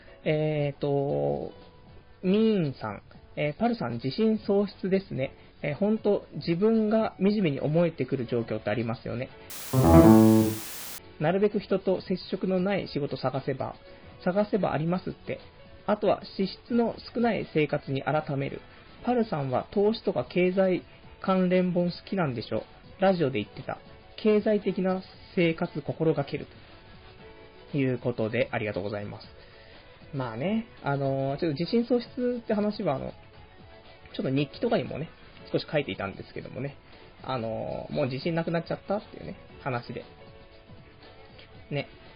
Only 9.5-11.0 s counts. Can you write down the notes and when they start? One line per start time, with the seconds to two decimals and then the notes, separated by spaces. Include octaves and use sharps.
9.73 C3
9.83 E2
9.93 E3
10.04 A2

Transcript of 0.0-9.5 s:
えーと、ミーンさん、えー、パルさん自信喪失ですね。えー、本当自分が惨めに思えてくる状況ってありますよね。